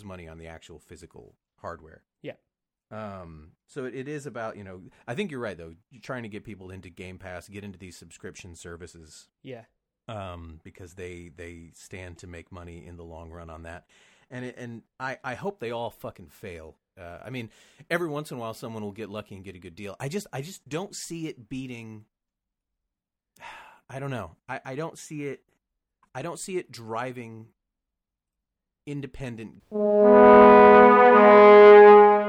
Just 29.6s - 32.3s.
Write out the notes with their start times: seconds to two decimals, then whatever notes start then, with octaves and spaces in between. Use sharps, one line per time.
29.73 G#3
30.02 B3
31.14 G#3 G#4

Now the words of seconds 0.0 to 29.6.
money on the actual physical hardware. Yeah. Um, so it, it is about, you know, I think you're right though. You're trying to get people into Game Pass, get into these subscription services, Yeah, um, because they, they stand to make money in the long run on that. And, it, and I, I hope they all fucking fail. Uh, I mean, every once in a while someone will get lucky and get a good deal. I just, I just don't see it beating. I don't know. I, I don't see it. I don't see it driving independent